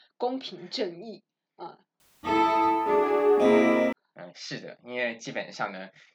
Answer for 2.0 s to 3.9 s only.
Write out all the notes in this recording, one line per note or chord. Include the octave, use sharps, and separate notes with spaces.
E4 A4 D#6
D4 F#4 G#4
C3 A#3 E4 D#5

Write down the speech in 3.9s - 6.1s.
嗯，是的，因为基本上呢，